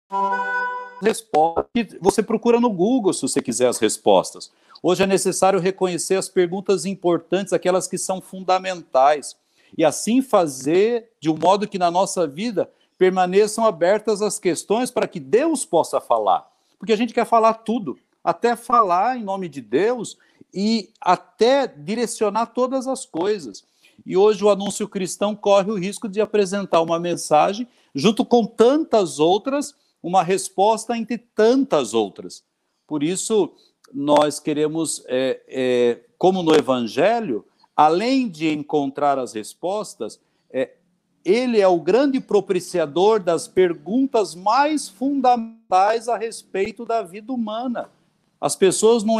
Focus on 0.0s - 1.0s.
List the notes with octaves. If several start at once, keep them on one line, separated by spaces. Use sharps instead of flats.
G3
G3
B4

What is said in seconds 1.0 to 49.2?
respostas. Você procura no Google se você quiser as respostas. Hoje é necessário reconhecer as perguntas importantes, aquelas que são fundamentais, e assim fazer de um modo que na nossa vida permaneçam abertas as questões para que Deus possa falar. Porque a gente quer falar tudo, até falar em nome de Deus e até direcionar todas as coisas. E hoje o anúncio cristão corre o risco de apresentar uma mensagem, junto com tantas outras, uma resposta entre tantas outras. Por isso, nós queremos, é, é, como no Evangelho, além de encontrar as respostas, é, ele é o grande propiciador das perguntas mais fundamentais a respeito da vida humana. As pessoas não